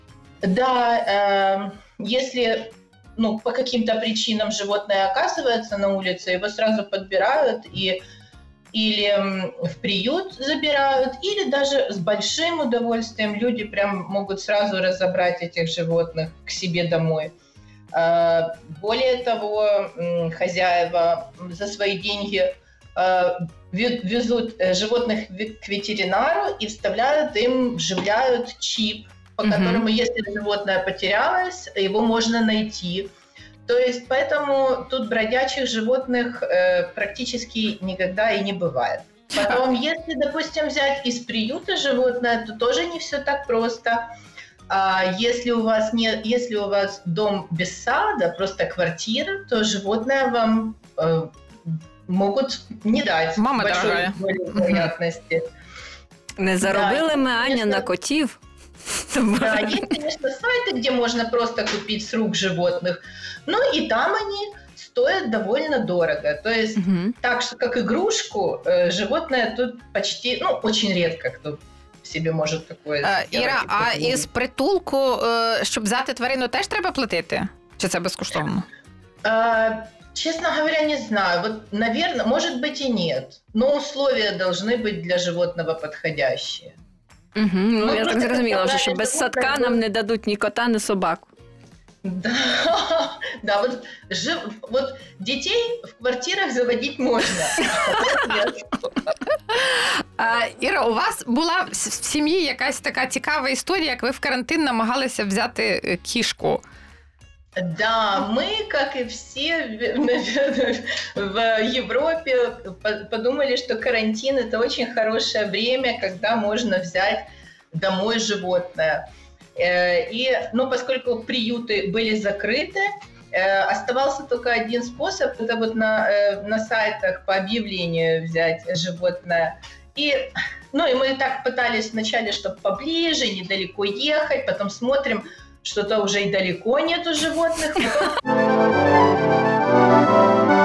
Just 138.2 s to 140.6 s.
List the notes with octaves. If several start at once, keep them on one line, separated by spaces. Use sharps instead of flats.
C3 E3 A3 C4 A5
A5
G5
G5
G2 D3 F#3 G5
A5
C6
B5
C3 E3 A3 G5
G5
A5
B2 G3 B3 D4 G5
F#5
E5
A2 G3 C4
G3 D4 F#5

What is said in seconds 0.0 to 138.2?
Да, э, если ну, по каким-то причинам животное оказывается на улице, его сразу подбирают и или в приют забирают, или даже с большим удовольствием люди прям могут сразу разобрать этих животных к себе домой. А, более того, хозяева за свои деньги а, везут э, животных к ветеринару и вставляют им, вживляют чип, по которому, если животное потерялось, его можно найти– то есть поэтому тут бродячих животных э, практически никогда и не бывает. Потом, если, допустим, взять из приюта животное, то тоже не все так просто. А если у вас не, если у вас дом без сада, просто квартира, то животное вам э, могут не дать Мама большой вероятности. Не заробили да, ми Аня на котів. Да, есть, конечно, сайты, где можно просто купить с рук животных, но и там они стоят довольно дорого. То есть, угу. так что как игрушку, э, животное тут почти, ну, очень редко кто себе може такое. А, Іра, а із притулку, щоб взяти тварину, теж треба платити? Чи це безкоштовно? А, честно говоря, не знаю. Вот, наверное, может быть и нет. Но условия должны быть для животного подходящие. Угу, ну, ну, Я так зрозуміла, вже, що без садка нам не дадуть ні кота, ні собаку. Да, да, вот, жив, вот детей в квартирах заводить можно. А, Іра, у вас була в сім'ї якась така цікава історія, як ви в карантин намагалися взяти е, кішку. Да, мы, как и все, наверное, в Европе подумали, что карантин это очень хорошее время, когда можно взять домой животное. Э, и, ну, поскольку приюты были закрыты, э, оставался только один способ, это вот на, э, на сайтах по объявлению взять животное. И Ну и мы так пытались вначале, чтобы поближе, недалеко ехать, потом смотрим, что-то уже и далеко нету животных.